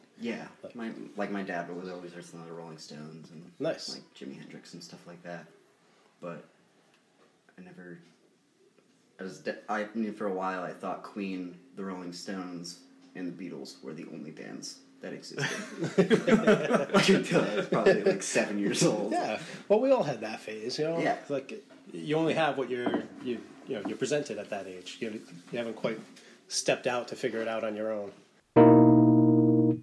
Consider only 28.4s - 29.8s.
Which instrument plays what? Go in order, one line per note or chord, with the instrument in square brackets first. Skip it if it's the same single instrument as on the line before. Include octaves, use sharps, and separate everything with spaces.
[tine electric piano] B2 A#3 D#4 E4 A#4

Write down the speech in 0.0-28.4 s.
yeah, my like my dad was always listening to the Rolling Stones and Nice. like Jimi Hendrix and stuff like that. But I never. I I mean, for a while, I thought Queen, the Rolling Stones, and the Beatles were the only bands that existed. like, until I was probably like seven years old. Yeah. Well, we all had that phase, you know. Yeah. Like you only have what you're you you know you're presented at that age. You you haven't quite stepped out to figure it out on your own.